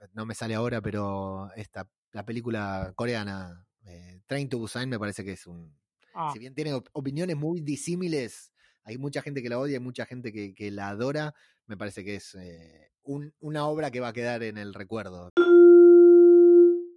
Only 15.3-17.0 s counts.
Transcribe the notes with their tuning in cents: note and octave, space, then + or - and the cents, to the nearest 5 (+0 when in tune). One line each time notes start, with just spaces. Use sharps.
F4 -5